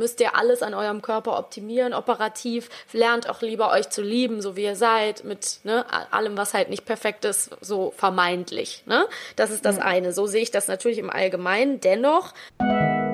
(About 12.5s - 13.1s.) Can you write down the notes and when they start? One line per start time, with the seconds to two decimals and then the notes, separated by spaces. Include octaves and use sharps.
12.60 G#3 B3 F#5
12.70 E5
12.81 D#3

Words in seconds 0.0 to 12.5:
Müsst ihr alles an eurem Körper optimieren, operativ? Lernt auch lieber euch zu lieben, so wie ihr seid, mit ne, allem, was halt nicht perfekt ist, so vermeintlich. Ne? Das ist das eine. So sehe ich das natürlich im Allgemeinen. Dennoch,